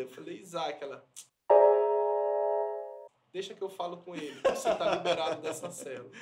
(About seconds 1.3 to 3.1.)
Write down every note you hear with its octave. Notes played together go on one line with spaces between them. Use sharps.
G#4 C5 D5 E5 G#5 A#5